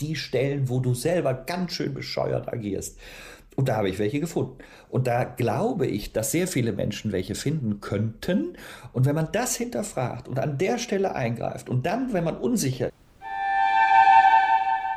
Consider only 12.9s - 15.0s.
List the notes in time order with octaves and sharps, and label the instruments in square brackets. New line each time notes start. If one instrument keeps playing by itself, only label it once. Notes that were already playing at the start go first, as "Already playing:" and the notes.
[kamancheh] G5 A5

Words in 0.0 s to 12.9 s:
die Stellen, wo du selber ganz schön bescheuert agierst? Und da habe ich welche gefunden. Und da glaube ich, dass sehr viele Menschen welche finden könnten. Und wenn man das hinterfragt und an der Stelle eingreift und dann, wenn man unsicher